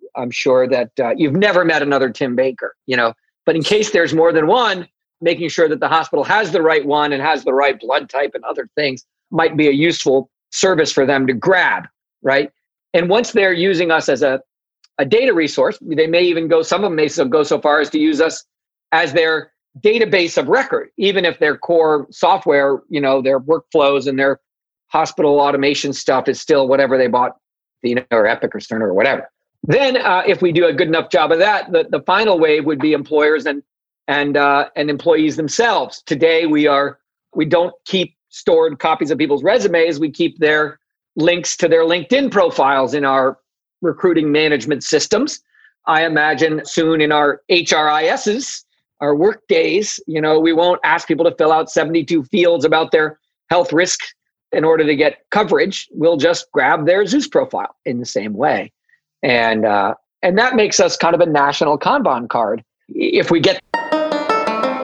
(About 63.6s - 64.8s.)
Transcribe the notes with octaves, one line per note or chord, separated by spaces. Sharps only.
A#5
D#4
D4
A4
A3
C4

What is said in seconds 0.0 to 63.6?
I'm sure that uh, you've never met another Tim Baker. You know, But in case there's more than one, making sure that the hospital has the right one and has the right blood type and other things might be a useful service for them to grab, right? And once they're using us as a, a data resource, they may even go, some of them may go so far as to use us as their database of record, even if their core software, you know, their workflows and their hospital automation stuff is still whatever they bought, you know, or Epic or Cerner or whatever. Then, uh, if we do a good enough job of that, the, the final wave would be employers and and uh, and employees themselves. Today, we are we don't keep stored copies of people's resumes. We keep their links to their LinkedIn profiles in our recruiting management systems. I imagine soon in our HRISs, our work days, you know, we won't ask people to fill out 72 fields about their health risk in order to get coverage. We'll just grab their Zus profile in the same way. And uh, and that makes us kind of a national Kanban card if we get